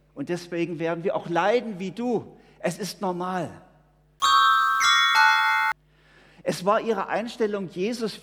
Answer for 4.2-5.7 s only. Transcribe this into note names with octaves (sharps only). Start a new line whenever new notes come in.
C#6 D#6 E6 G6
D6 F6 A#6 C7 C#7
A5 D6 F#6 C7